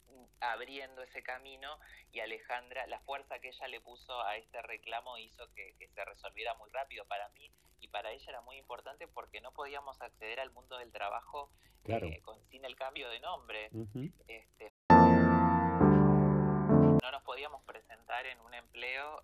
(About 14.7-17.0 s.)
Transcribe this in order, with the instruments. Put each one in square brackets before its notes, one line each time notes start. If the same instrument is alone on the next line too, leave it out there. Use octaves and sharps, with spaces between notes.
[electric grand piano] F2 E3 A#3 A5
D2 D3 G3
F2 D3 A3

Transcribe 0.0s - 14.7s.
abriendo ese camino y Alejandra, la fuerza que ella le puso a este reclamo hizo que, que se resolviera muy rápido. Para mí y para ella era muy importante porque no podíamos acceder al mundo del trabajo claro. eh, con, sin el cambio de nombre. Uh -huh. este,